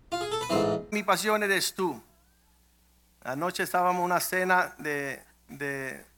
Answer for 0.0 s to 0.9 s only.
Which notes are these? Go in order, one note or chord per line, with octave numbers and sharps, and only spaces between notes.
F4
G#4
A4
B4
A1 G#2 E3 C4 C5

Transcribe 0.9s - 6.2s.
mi pasión eres tú. Anoche estábamos en una cena de, de